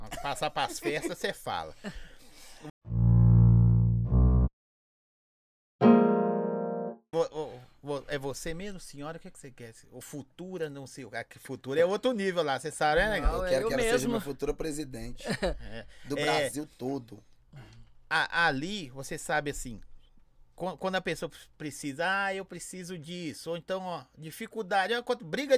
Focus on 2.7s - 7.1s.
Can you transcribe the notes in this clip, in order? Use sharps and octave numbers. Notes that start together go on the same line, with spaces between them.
A#1
B1
F3 G3 G#3 A#3